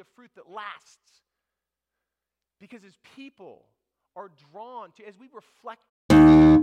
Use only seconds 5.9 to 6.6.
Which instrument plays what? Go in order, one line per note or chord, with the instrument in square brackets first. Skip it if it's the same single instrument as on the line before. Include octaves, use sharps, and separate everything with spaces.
[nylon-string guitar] D#2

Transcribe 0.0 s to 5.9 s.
of fruit that lasts because as people are drawn to, as we reflect